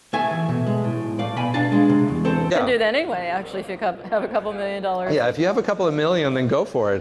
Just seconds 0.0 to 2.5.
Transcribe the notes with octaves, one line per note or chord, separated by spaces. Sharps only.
A3 E5 G#5
E3
B2
G#3
A2
B1
A3 D5 F5
B2 G#5 B5
D4 F5 A5
G#3
C3
E2
C4 A4 C5